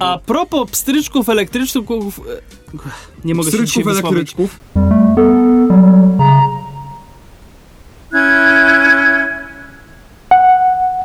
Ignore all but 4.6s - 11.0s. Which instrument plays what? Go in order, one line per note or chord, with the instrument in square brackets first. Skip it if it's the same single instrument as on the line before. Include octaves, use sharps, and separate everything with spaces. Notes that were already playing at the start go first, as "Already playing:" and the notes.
[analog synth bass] F2 [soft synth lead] G3
[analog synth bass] A3
[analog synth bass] B3 [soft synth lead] A4
[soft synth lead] F#3 [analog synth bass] G3
[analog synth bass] C#3 [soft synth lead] A#5
[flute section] C#4 E4 F#6 G#6
[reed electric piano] F#5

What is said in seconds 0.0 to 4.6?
A propos pstryczków elektryczków... e, Nie mogę się Pstryczków elektryczków.